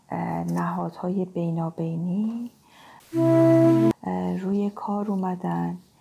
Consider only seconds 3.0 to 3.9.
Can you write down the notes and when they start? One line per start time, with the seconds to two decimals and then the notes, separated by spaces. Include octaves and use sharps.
3.12 C3 E4
3.60 A3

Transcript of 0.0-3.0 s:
نهادهای بینابینی